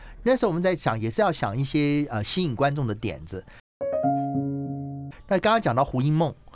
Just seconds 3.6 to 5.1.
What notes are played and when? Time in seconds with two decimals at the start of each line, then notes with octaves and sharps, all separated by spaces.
3.81 C#5
3.93 D#5
4.03 C#3 F5
4.34 C#3
4.66 C#3